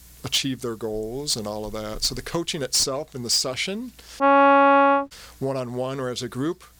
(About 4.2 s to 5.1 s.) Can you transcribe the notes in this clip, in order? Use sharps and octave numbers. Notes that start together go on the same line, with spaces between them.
C#4